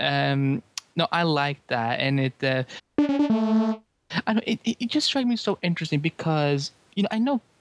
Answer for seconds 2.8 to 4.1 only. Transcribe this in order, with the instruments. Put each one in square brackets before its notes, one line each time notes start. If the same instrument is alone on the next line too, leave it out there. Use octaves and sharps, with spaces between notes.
[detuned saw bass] D4
C#4
D4
A3